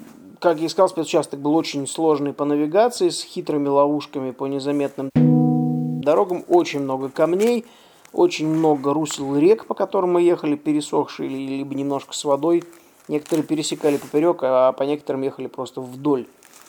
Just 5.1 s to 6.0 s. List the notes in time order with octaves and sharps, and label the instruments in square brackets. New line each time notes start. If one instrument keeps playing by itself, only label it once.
[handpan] D#3 B3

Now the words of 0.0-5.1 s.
как я и сказал, спецучасток был очень сложный по навигации, с хитрыми ловушками по незаметным